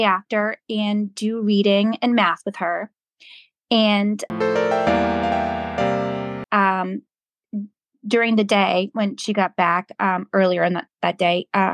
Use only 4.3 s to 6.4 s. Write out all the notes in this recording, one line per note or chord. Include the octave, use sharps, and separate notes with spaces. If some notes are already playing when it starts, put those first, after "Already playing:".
Already playing: A2 F3 A3
A4 C5
A#4 D5
E5 G5
E2 E3 G3 A#3 D5 F5
F5
E5 G5
C3 G3 A#3 D5 F5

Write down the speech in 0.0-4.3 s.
after and do reading and math with her. And